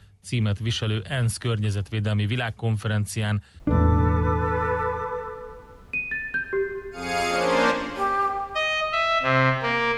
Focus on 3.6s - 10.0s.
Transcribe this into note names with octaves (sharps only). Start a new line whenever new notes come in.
E1 A1 D4 A4 B4 D6
D#7
A6
G6
G4
F2 G#4 F5 C#7 D#7
A#3 C#4 D4 C5
G4
D#5
E5
C3
A#3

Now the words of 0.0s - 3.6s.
címet viselő ENSZ környezetvédelmi világkonferencián